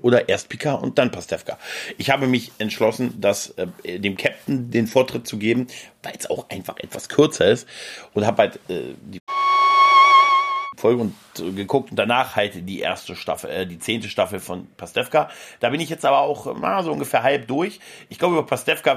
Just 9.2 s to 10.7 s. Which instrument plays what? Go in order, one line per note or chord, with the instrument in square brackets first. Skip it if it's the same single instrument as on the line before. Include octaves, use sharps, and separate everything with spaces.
[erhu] C#6